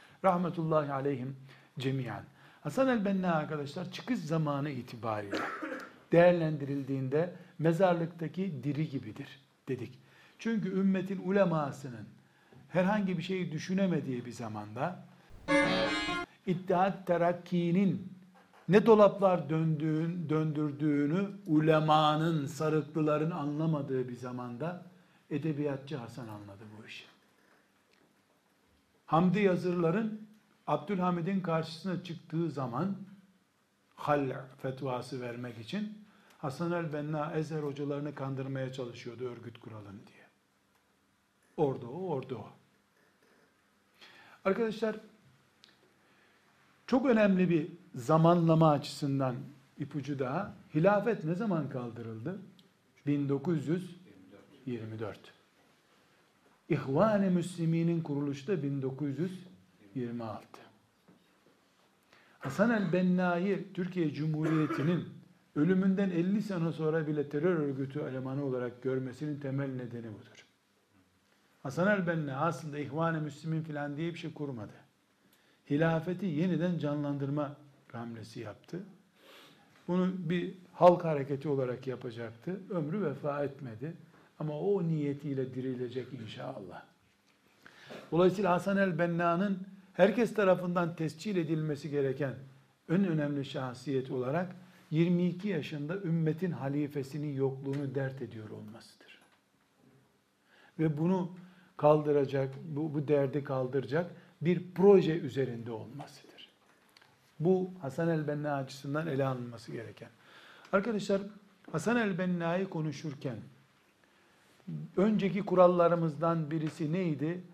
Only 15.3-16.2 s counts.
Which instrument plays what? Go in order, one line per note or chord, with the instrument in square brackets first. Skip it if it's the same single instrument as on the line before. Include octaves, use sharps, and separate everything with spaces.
[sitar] D4 E4 C#5
A2 C3 F#3
G#3 D#4 F4
F4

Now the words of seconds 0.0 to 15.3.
Rahmetullahi aleyhim cemiyen. Hasan el-Benna arkadaşlar çıkış zamanı itibariyle değerlendirildiğinde mezarlıktaki diri gibidir dedik. Çünkü ümmetin ulemasının herhangi bir şeyi düşünemediği bir zamanda